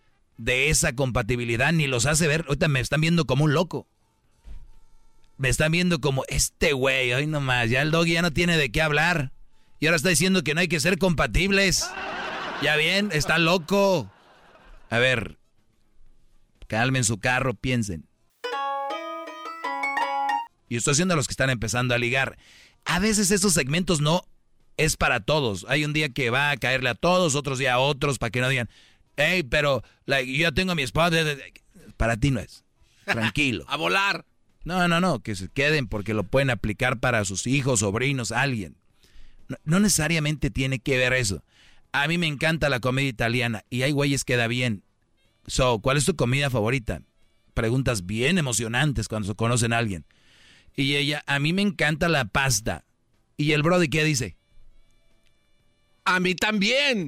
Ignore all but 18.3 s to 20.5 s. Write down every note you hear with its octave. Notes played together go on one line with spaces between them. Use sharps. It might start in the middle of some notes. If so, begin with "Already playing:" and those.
B4
C#4 C#5
E4 D#5
E4 D#5
E5
C#4 B5
C#6
A#5
C#4 B5
A#5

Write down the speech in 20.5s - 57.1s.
Y estoy haciendo a los que están empezando a ligar. A veces esos segmentos no es para todos. Hay un día que va a caerle a todos, otros días a otros, para que no digan, hey, pero yo tengo a mi esposa. Para ti no es. Tranquilo. a volar. No, no, no, que se queden porque lo pueden aplicar para sus hijos, sobrinos, alguien. no necesariamente tiene que ver eso. A mí me encanta la comida italiana y hay güeyes que da bien. So, ¿cuál es tu comida favorita? Preguntas bien emocionantes cuando se conocen a alguien. Y ella, a mí me encanta la pasta. ¿Y el Brody qué dice? A mí también.